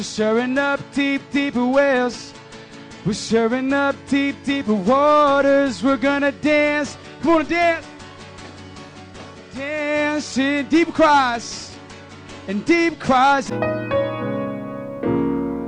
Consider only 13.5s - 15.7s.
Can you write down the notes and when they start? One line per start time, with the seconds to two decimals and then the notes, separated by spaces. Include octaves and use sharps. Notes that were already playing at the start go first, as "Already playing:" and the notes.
Already playing: A#2 G#3 B3 D#4 B4
13.62 D#5
13.91 C#5
14.20 C#3 G#3 B3
15.03 C#2 C#3 F3 A#3